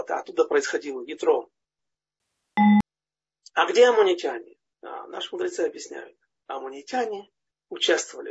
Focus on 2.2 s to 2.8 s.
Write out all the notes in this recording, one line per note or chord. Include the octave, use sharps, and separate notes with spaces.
G#3